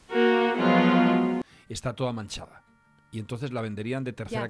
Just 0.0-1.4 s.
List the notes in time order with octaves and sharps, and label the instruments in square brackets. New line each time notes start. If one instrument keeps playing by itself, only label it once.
[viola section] A#3 F#4
F3 F#3 G#3 B3 F4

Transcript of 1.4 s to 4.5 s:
está toda manchada. Y entonces la venderían de tercera Ya.